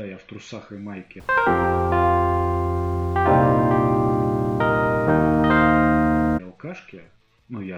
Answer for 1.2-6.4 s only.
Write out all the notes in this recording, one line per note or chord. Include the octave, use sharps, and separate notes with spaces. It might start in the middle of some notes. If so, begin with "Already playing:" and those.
C5
A#4
F2 F3 C4 G4
F4
G4
C2 A#2 G3 C4 D#4 F4
G4
A#4 D#5
D#2 D#3 A#3 D#4
D#5
C5 F5